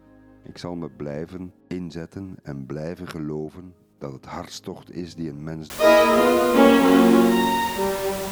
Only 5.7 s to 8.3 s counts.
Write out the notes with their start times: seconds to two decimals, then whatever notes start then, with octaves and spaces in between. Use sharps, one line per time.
5.80 A#3 E4 G#4 A#4 D#5
6.13 B3 F4 D#5
6.53 G3 A#3 C#4
6.82 F#3 A#3 C#4 F4
7.26 A#5
7.75 G3